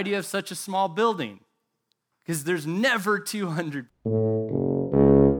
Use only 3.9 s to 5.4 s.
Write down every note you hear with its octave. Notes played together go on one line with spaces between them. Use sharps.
A2
F#1
C#2